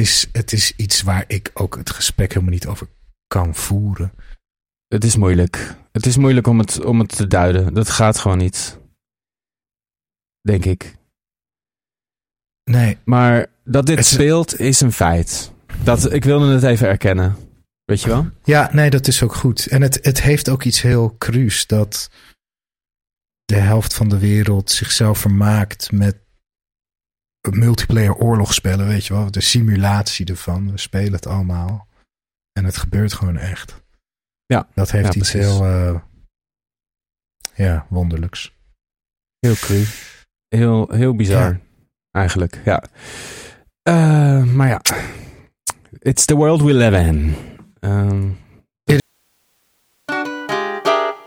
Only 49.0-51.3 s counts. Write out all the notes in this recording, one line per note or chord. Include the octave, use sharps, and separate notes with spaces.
D4 F#4
B4
G#3 F4 G4
D4 G4 G#4 A#4 E5 G5